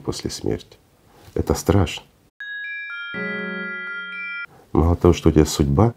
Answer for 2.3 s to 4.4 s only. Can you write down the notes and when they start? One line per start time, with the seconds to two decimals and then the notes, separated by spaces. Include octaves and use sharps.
2.40 G#6
2.64 D7
2.90 F6
3.14 F#3 G#3 B6
3.39 F6
3.64 F6
3.87 F6
4.12 D7